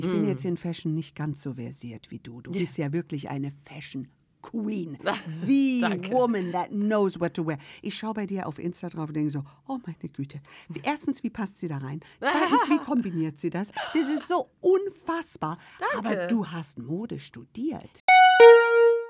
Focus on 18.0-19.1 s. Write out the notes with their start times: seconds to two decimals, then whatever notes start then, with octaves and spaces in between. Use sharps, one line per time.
18.08 F#5
18.40 A#4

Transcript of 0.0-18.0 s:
Ich bin jetzt in Fashion nicht ganz so versiert wie du. Du bist ja wirklich eine Fashion Queen. The woman that knows what to wear. Ich schaue bei dir auf Insta drauf und denke so, oh meine Güte. Erstens, wie passt sie da rein? Zweitens, wie kombiniert sie das? Das ist so unfassbar. Danke. Aber du hast Mode studiert.